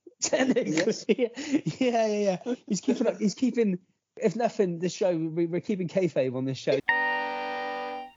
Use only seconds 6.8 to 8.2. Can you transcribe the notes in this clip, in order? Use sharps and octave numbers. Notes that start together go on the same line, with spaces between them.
B3 D4 G5 A#5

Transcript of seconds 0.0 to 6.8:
Technically, Yes. yeah, yeah, yeah, yeah. He's keeping up. He's keeping. If nothing, this show we, we're keeping kayfabe on this show.